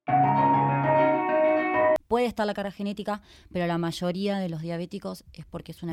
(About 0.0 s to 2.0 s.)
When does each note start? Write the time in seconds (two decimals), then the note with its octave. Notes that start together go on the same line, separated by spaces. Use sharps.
0.08 C#3 F#5
0.23 G#3 A#5
0.38 C#4 A#5
0.53 C#3 G#5
0.69 C#4
0.84 D#4 A#5
0.99 F#4
1.14 F#4
1.29 D#4
1.44 F#4
1.59 F#4
1.74 D#4 B5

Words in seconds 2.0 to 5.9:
Puede estar la carga genética, pero la mayoría de los diabéticos es porque es una